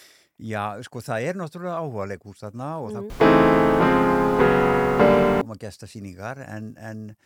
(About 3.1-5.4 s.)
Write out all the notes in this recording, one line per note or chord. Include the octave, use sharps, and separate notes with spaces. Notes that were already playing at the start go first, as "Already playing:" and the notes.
C#3 E3 A3 C4 D#4
C#3 F3 G#3 C4
C#2 C#3 F#3 B3
F#2 D3 G3 A#3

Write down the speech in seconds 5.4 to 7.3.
koma gestasýningar en, en